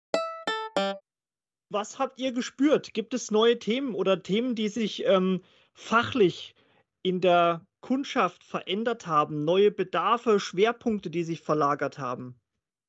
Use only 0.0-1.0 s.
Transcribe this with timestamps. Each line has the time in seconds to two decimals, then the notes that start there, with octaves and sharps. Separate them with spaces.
0.14 E5
0.47 A4
0.76 G3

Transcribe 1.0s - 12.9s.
was habt ihr gespürt? Gibt es neue Themen oder Themen, die sich ähm, fachlich in der Kundschaft verändert haben? Neue Bedarfe, Schwerpunkte, die sich verlagert haben?